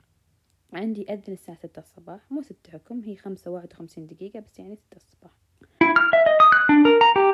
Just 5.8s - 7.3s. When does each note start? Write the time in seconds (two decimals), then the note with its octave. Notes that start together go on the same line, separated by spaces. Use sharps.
5.81 E4
5.96 F6
6.13 E5
6.26 D#5
6.40 D#6
6.52 F#6
6.69 D4
6.85 A#4
7.01 A#5
7.16 G4